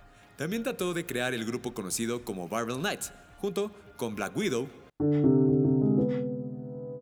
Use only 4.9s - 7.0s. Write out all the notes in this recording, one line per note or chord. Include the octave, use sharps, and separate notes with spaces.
D3
C3
D3
C3
G#3
B3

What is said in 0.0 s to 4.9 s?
También trató de crear el grupo conocido como Marvel Knights, junto con Black Widow,